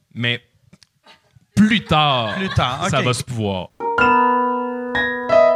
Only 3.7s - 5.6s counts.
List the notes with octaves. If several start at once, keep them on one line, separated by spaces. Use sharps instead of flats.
A#4
B3 F6 E7
G#6 A#6
D#5 E5